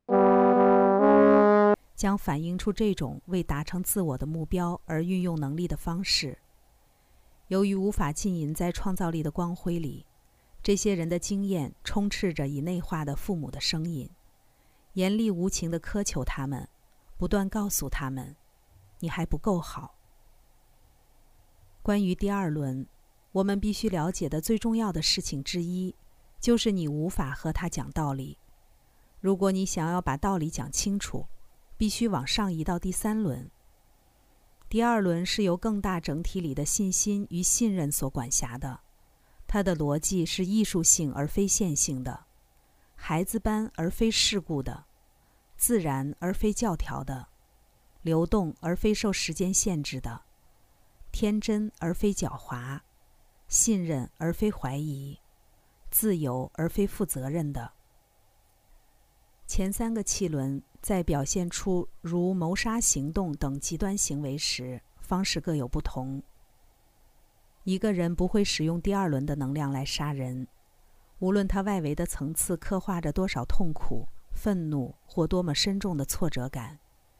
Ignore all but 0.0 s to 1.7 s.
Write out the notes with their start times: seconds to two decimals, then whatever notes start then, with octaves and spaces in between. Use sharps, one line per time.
0.10 G3 B3
0.56 G3
0.99 G#3 C#4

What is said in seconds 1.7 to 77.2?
将反映出这种为达成自我的目标而运用能力的方式。由于无法浸淫在创造力的光辉里，这些人的经验充斥着以内化的父母的声音，严厉无情地苛求他们，不断告诉他们：“你还不够好。”关于第二轮，我们必须了解的最重要的事情之一。就是你无法和他讲道理。如果你想要把道理讲清楚，必须往上移到第三轮。第二轮是由更大整体里的信心与信任所管辖的，它的逻辑是艺术性而非线性的，孩子般而非世故的，自然而非教条的，流动而非受时间限制的，天真而非狡猾，信任而非怀疑。自由而非负责任的。前三个气轮在表现出如谋杀行动等极端行为时，方式各有不同。一个人不会使用第二轮的能量来杀人，无论他外围的层次刻画着多少痛苦、愤怒或多么深重的挫折感。